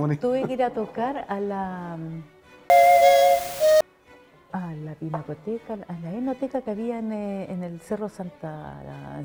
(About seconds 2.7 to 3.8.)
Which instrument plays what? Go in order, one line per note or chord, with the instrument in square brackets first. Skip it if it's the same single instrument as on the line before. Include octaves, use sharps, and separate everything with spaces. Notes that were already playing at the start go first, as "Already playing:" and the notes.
Already playing: [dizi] C#5 [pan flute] F5
[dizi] C#5
D#5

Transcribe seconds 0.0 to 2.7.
tuve que ir a tocar a la